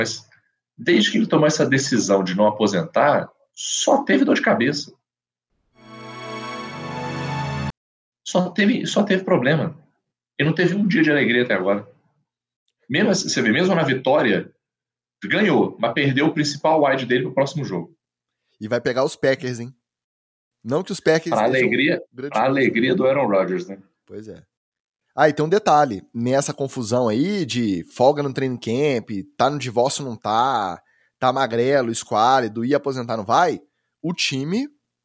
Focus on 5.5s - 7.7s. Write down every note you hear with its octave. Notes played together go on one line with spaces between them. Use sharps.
B2 A3 E4 C#6
F#2 C#3 E3 G#3 B3 A5
C#6
E2 C#3 G#3 A5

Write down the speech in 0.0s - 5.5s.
Mas desde que ele tomou essa decisão de não aposentar, só teve dor de cabeça